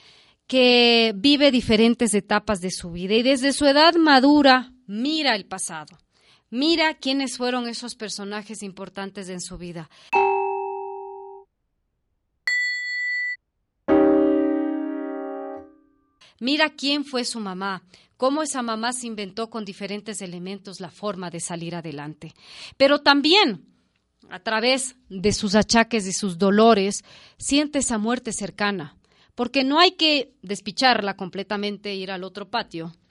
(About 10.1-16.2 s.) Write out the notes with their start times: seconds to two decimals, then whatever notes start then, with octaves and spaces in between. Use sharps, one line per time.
10.13 G4 G5 G#5 A#5 E7
12.47 B6
13.88 C#4 D#4 G4